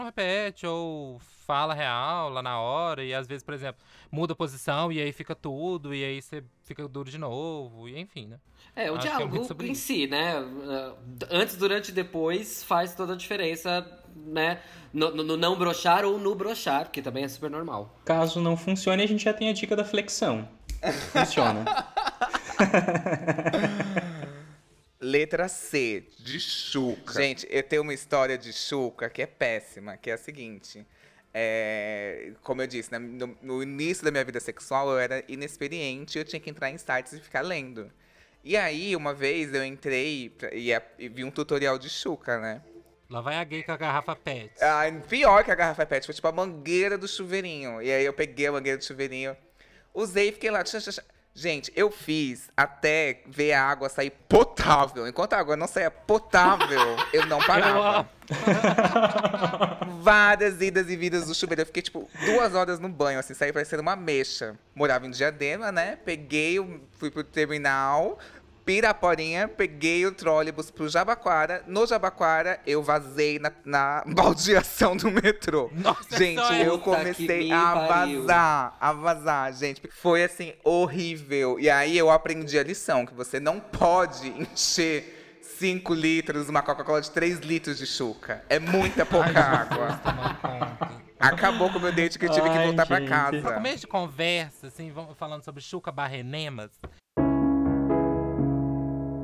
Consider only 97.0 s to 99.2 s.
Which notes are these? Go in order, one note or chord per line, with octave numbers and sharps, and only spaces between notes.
C#2 C#4 E4
C#3
C#2
E3 E4 G#4
C#2
C#3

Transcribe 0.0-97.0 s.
repete, ou fala real lá na hora. E às vezes, por exemplo, muda a posição e aí fica tudo, e aí você fica duro de novo, e enfim, né? É, o Acho é diálogo sobre em isso. si, né? Uh, Antes, durante e depois faz toda a diferença, né? No, no- no não brochar ou no brochar, que também é super normal. Caso não funcione, a gente já tem a dica da flexão. Funciona. Letra C, de Chuca. Gente, eu tenho uma história de Chuca que é péssima, que é a seguinte. É, como eu disse, né, no, no início da minha vida sexual eu era inexperiente, eu tinha que entrar em sites e ficar lendo. E aí, uma vez eu entrei e, e vi um tutorial de Chuca, né? Lá vai a gay com a garrafa pet. Ah, pior que a garrafa pet, foi tipo a mangueira do chuveirinho. E aí eu peguei a mangueira do chuveirinho, usei e fiquei lá. tchá, tchá, tchá. Gente, eu fiz até ver a água sair potável. Enquanto a água não saía potável, eu não parava. Várias idas e vidas do chuveiro. Eu fiquei, tipo, duas horas no banho, assim, saí parecendo uma mexa. Morava em Diadema, né? Peguei, fui pro terminal, Piraporinha, peguei o trólebus pro Jabaquara. No Jabaquara, eu vazei na, na baldeação do metrô. Nossa, gente, eu que comecei me a pariu. vazar, a vazar, gente. Foi, assim, horrível. E aí eu aprendi a lição, que você não pode encher 5 litros uma Coca-Cola de 3 litros de chuca. É muita pouca água. Tomando conta. Acabou com o meu date que eu tive que Ai, voltar pra gente. Pra casa. começo de conversa, assim, falando sobre Chuca Barrenemas,